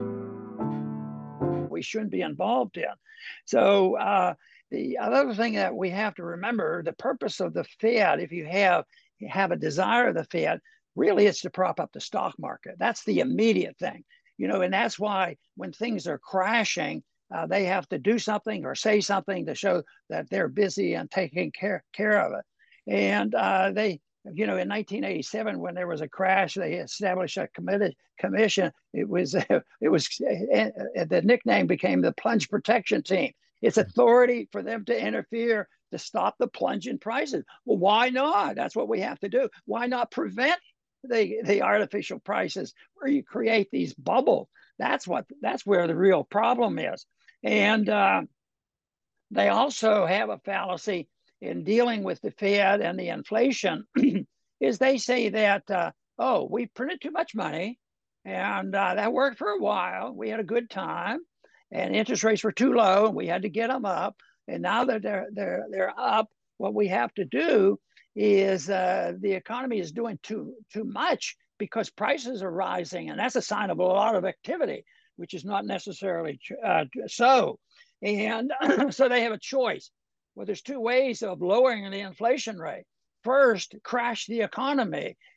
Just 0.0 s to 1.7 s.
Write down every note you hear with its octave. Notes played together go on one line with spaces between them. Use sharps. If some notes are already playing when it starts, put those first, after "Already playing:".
Already playing: A2 G3 B3
D3 A3 E4
G2 D3 F3 C4 F4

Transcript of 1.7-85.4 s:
we shouldn't be involved in. So uh, the other thing that we have to remember, the purpose of the Fed, if you have have a desire of the Fed, really it's to prop up the stock market. That's the immediate thing, you know, and that's why when things are crashing, uh, they have to do something or say something to show that they're busy and taking care care of it. And uh, they you know, in 1987, when there was a crash, they established a committee commission. It was it was the nickname became the Plunge Protection Team. It's authority for them to interfere to stop the plunge in prices. Well, why not? That's what we have to do. Why not prevent the the artificial prices where you create these bubbles? That's what that's where the real problem is. And uh, they also have a fallacy in dealing with the Fed and the inflation is they say that, uh, oh, we printed too much money and uh, that worked for a while. We had a good time and interest rates were too low and we had to get them up. And now that they're, they're, they're up, what we have to do is uh, the economy is doing too, too much because prices are rising. And that's a sign of a lot of activity, which is not necessarily uh, so. And so they have a choice well, there's two ways of lowering the inflation rate. First, crash the economy,